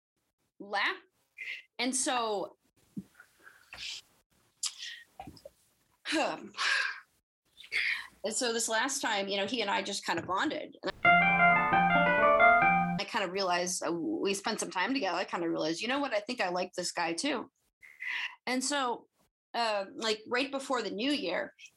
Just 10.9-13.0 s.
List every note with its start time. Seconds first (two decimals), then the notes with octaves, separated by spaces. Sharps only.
11.05 F3 F5
11.22 G5
11.27 D3
11.39 F5
11.50 B3
11.56 A5
11.72 F3 G5
11.90 F5
11.95 D4
12.06 B4
12.18 A3 D5
12.39 B3 F5
12.62 F3 G5